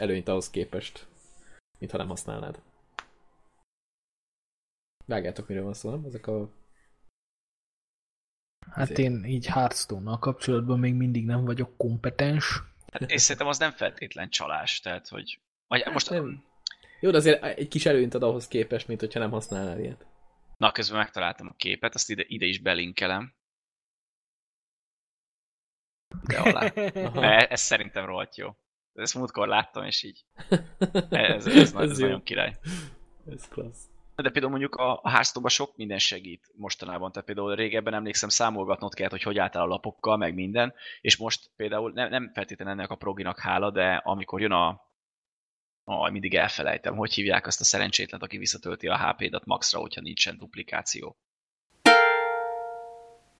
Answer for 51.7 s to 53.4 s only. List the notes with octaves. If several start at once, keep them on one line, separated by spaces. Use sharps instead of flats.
A4 A#4 F5 G5